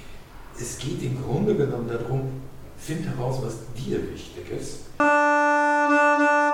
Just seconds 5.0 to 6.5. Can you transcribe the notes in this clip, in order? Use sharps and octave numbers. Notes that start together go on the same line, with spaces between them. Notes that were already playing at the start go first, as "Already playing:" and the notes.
Already playing: D4
D4
D4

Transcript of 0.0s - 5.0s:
Es geht im Grunde genommen darum, find heraus, was dir wichtig ist